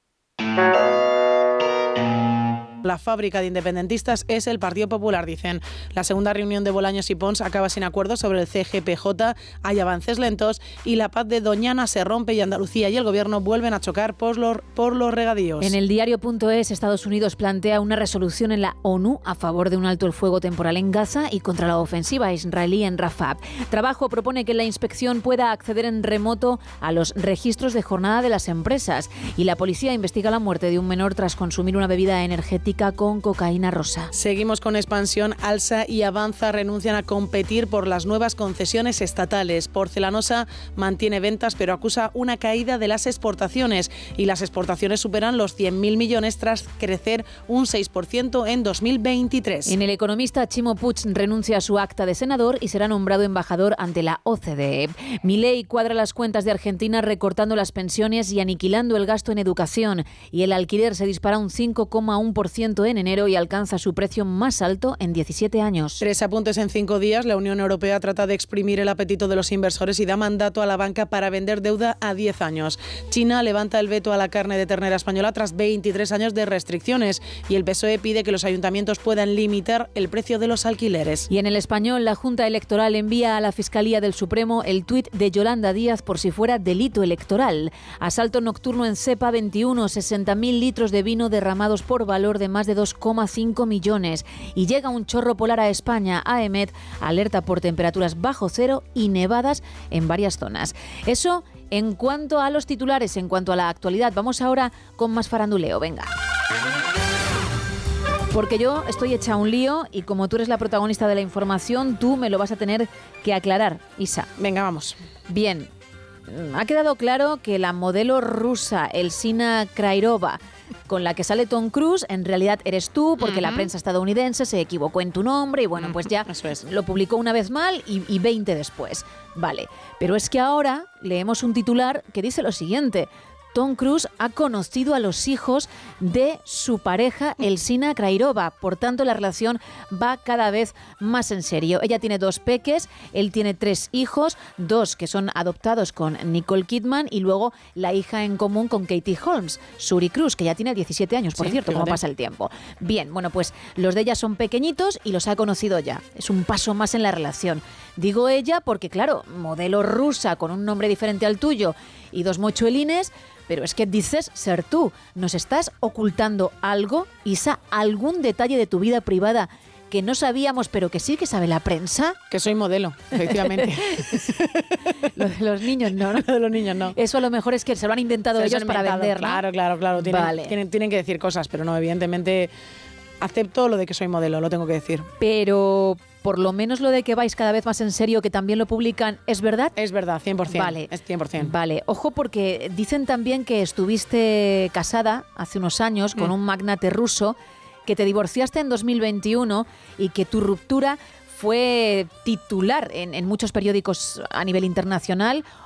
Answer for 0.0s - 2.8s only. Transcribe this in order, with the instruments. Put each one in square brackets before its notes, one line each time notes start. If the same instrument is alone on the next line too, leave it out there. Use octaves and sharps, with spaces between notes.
[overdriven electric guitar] A2
[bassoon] F#3
[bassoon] B2 [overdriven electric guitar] F5
[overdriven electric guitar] A#4
A#2